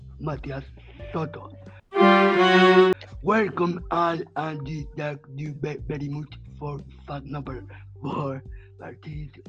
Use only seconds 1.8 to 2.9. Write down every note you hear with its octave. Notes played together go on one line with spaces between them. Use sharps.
G3 F4 G4
F#3 F#4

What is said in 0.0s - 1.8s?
Matias Soto.